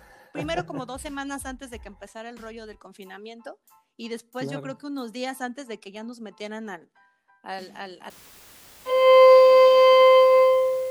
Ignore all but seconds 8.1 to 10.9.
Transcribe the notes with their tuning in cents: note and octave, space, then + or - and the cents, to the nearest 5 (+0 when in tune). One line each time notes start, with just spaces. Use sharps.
C5 -15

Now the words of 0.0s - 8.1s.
primero como dos semanas antes de que empezara el rollo del confinamiento y después yo creo que unos días antes de que ya nos metieran al, a